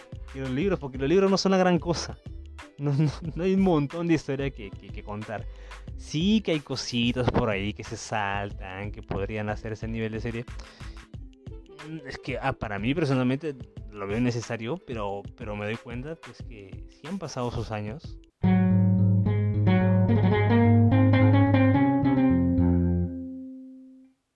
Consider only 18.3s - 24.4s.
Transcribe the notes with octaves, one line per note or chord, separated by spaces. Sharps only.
G#2 F#3
G#2
G#2
G#2 G#3
G#2
F#3
G#2
G#2 A#3
G#3
F#3
G#3
G#2
A#3
G#2
G#2 C4
C4
G#2
C#4
G#2
C4
C3 C#4
C3 C#4
C4
F2
F2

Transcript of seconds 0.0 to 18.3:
que los libros, porque los libros no son la gran cosa. No, hay un montón de historia que, que, contar. Sí que hay cositas por ahí que se saltan, que podrían hacer ese nivel de serie. Es que ah, para mí personalmente lo veo necesario, pero, pero me doy cuenta pues, que si han pasado sus años,